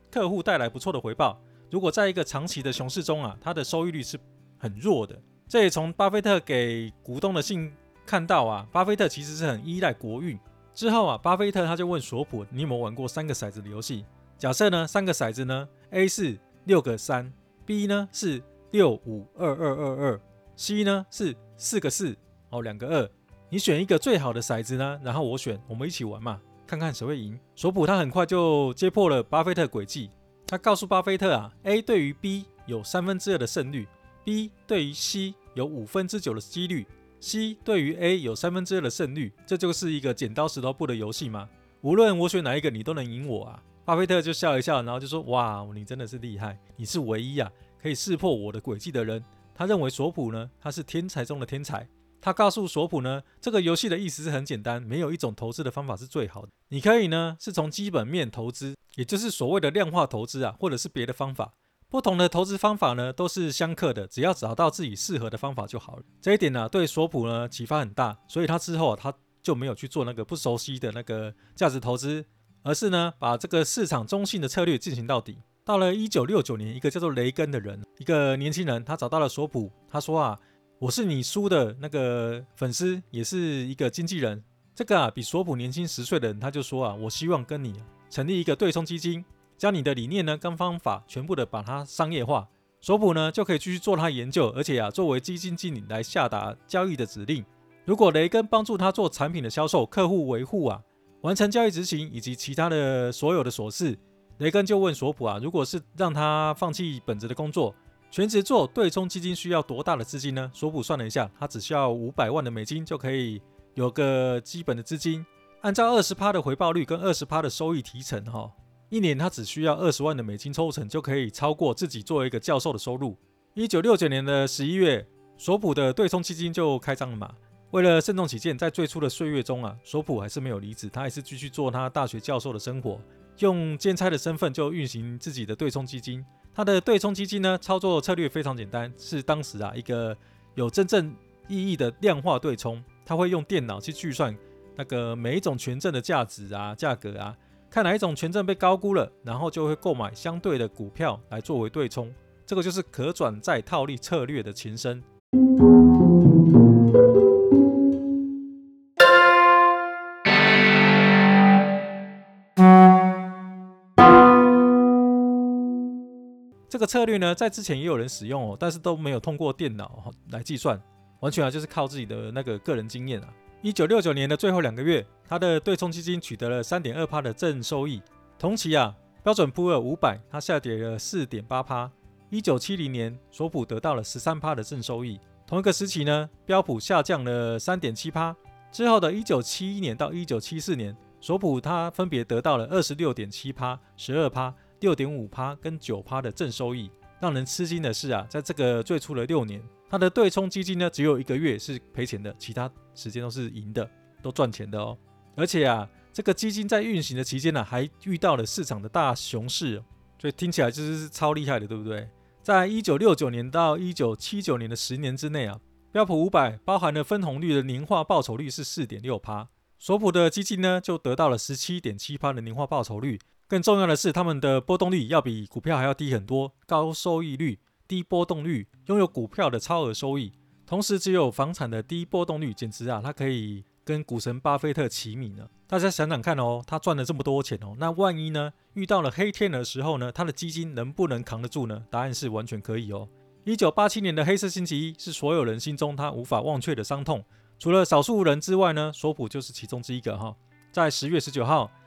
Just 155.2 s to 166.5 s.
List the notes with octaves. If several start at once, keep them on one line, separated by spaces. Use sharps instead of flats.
C4
E2
F3
E3
A#2
B4
G4
C#4
F4 C5 F6 A6
G3 A4
F#3
B3 F4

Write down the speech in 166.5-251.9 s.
这个策略呢，在之前也有人使用哦，但是都没有通过电脑来计算，完全啊就是靠自己的那个个人经验啊。一九六九年的最后两个月，他的对冲基金取得了三点二趴的正收益。同期啊，标准普尔五百它下跌了四点八趴。一九七零年，索普得到了十三趴的正收益。同一个时期呢，标普下降了三点七趴。之后的一九七一年到一九七四年，索普他分别得到了二十六点七趴、十二趴、六点五趴跟九趴的正收益。让人吃惊的是啊，在这个最初的六年，他的对冲基金呢只有一个月是赔钱的，其他时间都是赢的，都赚钱的哦。而且啊，这个基金在运行的期间呢，还遇到了市场的大熊市。所以听起来就是超厉害的，对不对？在一九六九年到一九七九年的十年之内啊，标普五百包含了分红率的年化报酬率是四点六趴，索普的基金呢就得到了十七点七趴的年化报酬率。更重要的是，他们的波动率要比股票还要低很多，高收益率、低波动率，拥有股票的超额收益，同时只有房产的低波动率，简直啊，它可以跟股神巴菲特齐名了。大家想想看哦，他赚了这么多钱哦，那万一呢遇到了黑天鹅时候呢，他的基金能不能扛得住呢？答案是完全可以哦。一九八七年的黑色星期一是所有人心中他无法忘却的伤痛，除了少数人之外呢，索普就是其中之一个哈。在十月十九号。